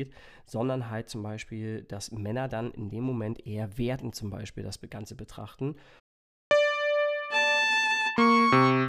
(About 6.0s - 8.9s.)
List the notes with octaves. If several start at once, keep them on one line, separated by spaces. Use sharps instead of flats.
D5
A5
A#3 C#6
C3